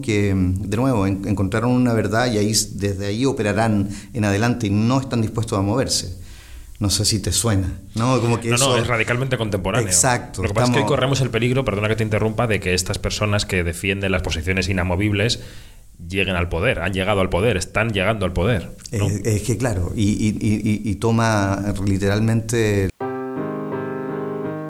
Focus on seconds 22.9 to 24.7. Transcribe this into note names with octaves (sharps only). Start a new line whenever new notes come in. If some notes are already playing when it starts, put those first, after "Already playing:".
C3 G4
D#3 G#3
C3
D#3 G#3
D#3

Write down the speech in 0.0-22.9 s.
que, de nuevo, en- encontraron una verdad y ahí, desde ahí operarán en adelante y no están dispuestos a moverse. No sé si te suena, ¿no? Como que No, eso- no, es radicalmente contemporáneo. Exacto, Lo que pasa es que hoy corremos el peligro, perdona que te interrumpa, de que estas personas que defienden las posiciones inamovibles lleguen al poder, han llegado al poder, están llegando al poder. ¿no? Es, es que claro, y, y- y- y- toma literalmente,